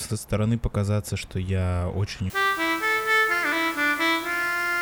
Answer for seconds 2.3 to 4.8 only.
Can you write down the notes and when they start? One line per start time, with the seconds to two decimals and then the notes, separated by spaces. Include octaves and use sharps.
2.35 G4
2.58 E4
2.82 A4
3.06 A4
3.30 F4
3.45 D4
3.53 E4
3.77 D4
3.99 E4
4.24 F4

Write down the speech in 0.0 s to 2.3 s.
со стороны показаться, что я очень